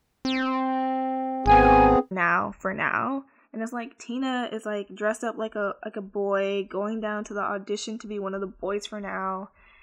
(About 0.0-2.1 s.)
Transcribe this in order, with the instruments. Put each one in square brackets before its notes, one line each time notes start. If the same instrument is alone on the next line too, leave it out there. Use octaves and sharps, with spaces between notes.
[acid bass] C4
[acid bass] G#1 [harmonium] B3 C4 G#4 [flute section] G#5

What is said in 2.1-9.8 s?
Now." For now, and it's like Tina is like dressed up like a like a boy, going down to the audition to be one of the boys for now,